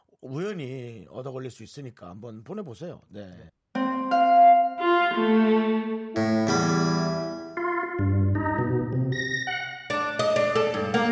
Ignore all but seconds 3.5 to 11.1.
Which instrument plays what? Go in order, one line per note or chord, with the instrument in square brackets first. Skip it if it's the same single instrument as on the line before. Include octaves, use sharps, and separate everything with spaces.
[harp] C4
F5
[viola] F4
A3
[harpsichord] A2 [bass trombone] E4
[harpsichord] E2 G3 B5
[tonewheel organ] F4
G2
D#4
B2
C3
A#6
F#5
[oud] D4
D#5
D4
A4
G2
A#3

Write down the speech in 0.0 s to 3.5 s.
우연히 얻어 걸릴 수 있으니까 한번 보내보세요. 네.